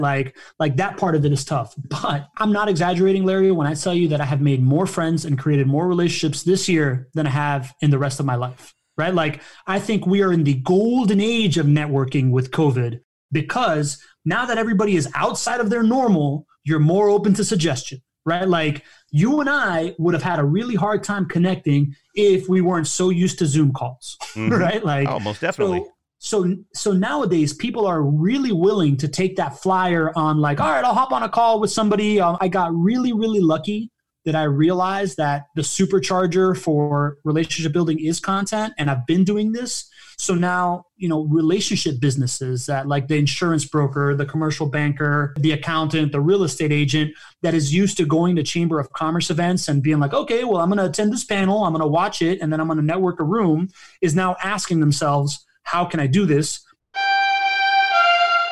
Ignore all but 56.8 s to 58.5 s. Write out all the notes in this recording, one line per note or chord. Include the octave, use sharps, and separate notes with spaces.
G5
G5
F5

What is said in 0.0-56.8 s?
Like like that part of it is tough. But I'm not exaggerating, Larry, when I tell you that I have made more friends and created more relationships this year than I have in the rest of my life. Right? Like I think we are in the golden age of networking with COVID because now that everybody is outside of their normal, you're more open to suggestion, right? Like you and I would have had a really hard time connecting if we weren't so used to Zoom calls, Mhm. right? Like Oh, most definitely. so, so so nowadays people are really willing to take that flyer on like, all right, I'll hop on a call with somebody. Um, I got really really lucky that I realized that the supercharger for relationship building is content, and I've been doing this. So now, you know, relationship businesses that like the insurance broker, the commercial banker, the accountant, the real estate agent that is used to going to chamber of commerce events and being like, okay, well, I'm going to attend this panel, I'm going to watch it, and then I'm going to network a room, is now asking themselves, how can I do this?